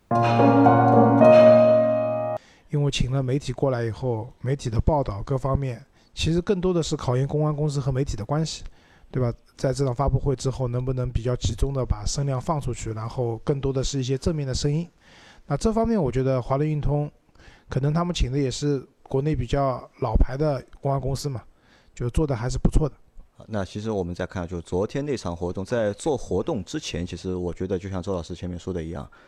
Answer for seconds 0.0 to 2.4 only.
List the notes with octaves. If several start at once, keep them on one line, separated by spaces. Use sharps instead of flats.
A#2
A#3 C#4
A#2 F#5
A#3 C#4
A#2 D#5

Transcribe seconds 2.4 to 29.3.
因为请了媒体过来以后，媒体的报道各方面，其实更多的是考验公关公司和媒体的关系，对吧？在这场发布会之后，能不能比较集中的把声量放出去，然后更多的是一些正面的声音。那这方面，我觉得华伦运通，可能他们请的也是国内比较老牌的公关公司嘛，就做的还是不错的。那其实我们再看，就昨天那场活动，在做活动之前，其实我觉得就像周老师前面说的一样，